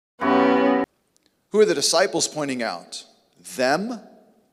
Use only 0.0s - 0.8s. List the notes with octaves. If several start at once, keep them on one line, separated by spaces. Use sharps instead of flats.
F#2 B3 C#4 E4 F#4 G4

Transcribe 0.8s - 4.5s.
Who are the disciples pointing out? Them?